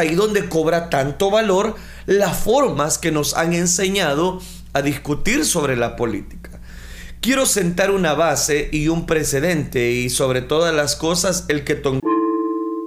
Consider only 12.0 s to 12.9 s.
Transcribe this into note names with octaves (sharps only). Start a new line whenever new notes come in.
D#4 E4 A4 C6